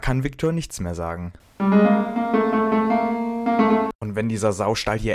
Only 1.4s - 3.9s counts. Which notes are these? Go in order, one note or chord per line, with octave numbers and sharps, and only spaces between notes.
G3
G#3
A#3
A#3
A3
A3
A3
A#3
A#3
A3
A3